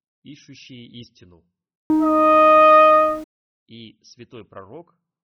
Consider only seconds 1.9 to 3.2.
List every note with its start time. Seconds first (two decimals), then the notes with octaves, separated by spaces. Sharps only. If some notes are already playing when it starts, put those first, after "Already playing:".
Already playing: D#4
2.03 D#5